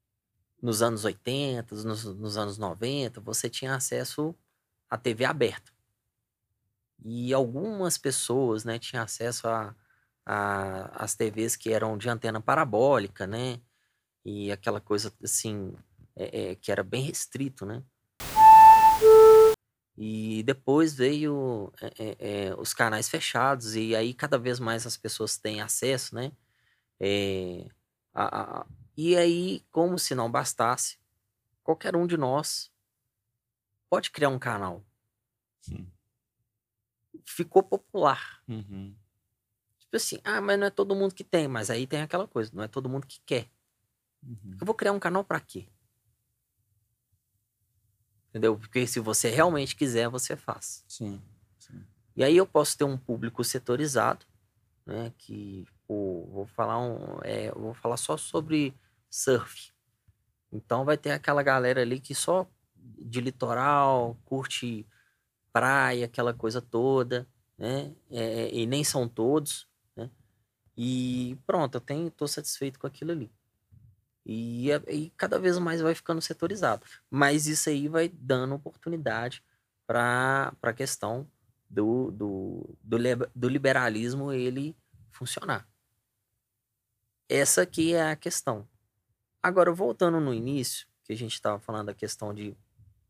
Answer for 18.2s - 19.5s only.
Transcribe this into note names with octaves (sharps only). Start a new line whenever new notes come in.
A5
A4